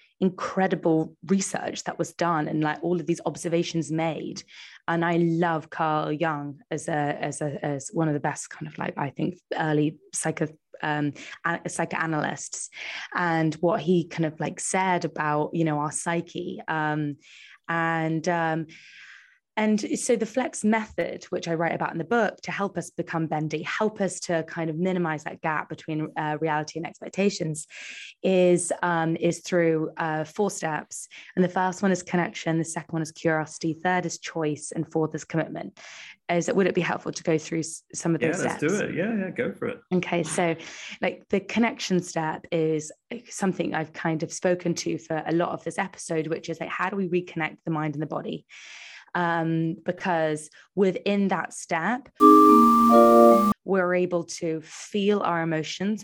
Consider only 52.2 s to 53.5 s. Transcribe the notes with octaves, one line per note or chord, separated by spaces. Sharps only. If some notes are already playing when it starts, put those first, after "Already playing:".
Already playing: C4 D#4 G#4 D6
A#3
F4 A#4 D5 F5
G#3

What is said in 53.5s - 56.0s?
we're able to feel our emotions,